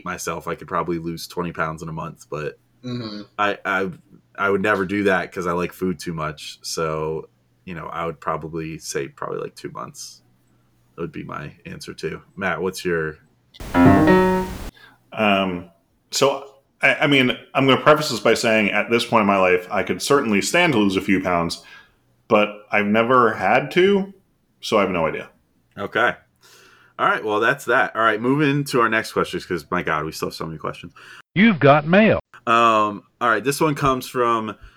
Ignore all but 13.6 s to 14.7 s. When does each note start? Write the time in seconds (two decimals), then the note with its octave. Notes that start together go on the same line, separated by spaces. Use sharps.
13.74 F2
13.85 G2
13.96 D#3
14.07 F#3